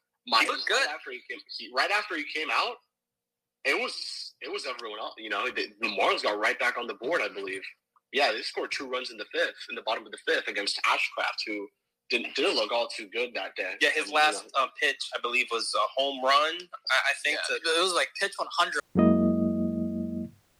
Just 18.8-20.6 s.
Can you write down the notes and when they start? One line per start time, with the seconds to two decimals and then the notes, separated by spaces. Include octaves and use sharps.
18.95 F#2 F#3 G#3 A#3 E4 D#5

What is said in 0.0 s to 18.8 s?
my looked good after he came. He, right after he came out, it was it was everyone else. You know, the, the Marlins got right back on the board. I believe. Yeah, they scored two runs in the fifth, in the bottom of the fifth against Ashcraft, who didn't didn't look all too good that day. Yeah, his last uh, pitch, I believe, was a home run. I, I think yeah, to, it was like pitch 100.